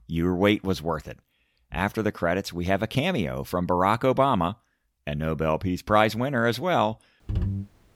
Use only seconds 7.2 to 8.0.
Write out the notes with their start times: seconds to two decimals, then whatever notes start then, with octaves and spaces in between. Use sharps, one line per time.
7.29 G#2
7.35 F2
7.42 G2